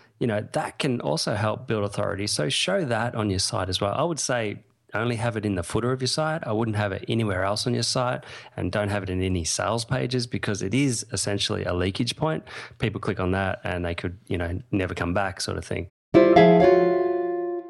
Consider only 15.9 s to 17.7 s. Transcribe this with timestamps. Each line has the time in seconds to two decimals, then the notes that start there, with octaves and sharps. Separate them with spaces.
16.14 G3 E4 F4 C5
16.36 F3 G#3 E4 G#4 E5 F5
16.60 F4 F#4 C#5 F5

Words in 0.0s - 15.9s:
you know that can also help build authority. So show that on your site as well. I would say only have it in the footer of your site. I wouldn't have it anywhere else on your site and don't have it in any sales pages because it is essentially a leakage point. People click on that and they could, you know, never come back sort of thing.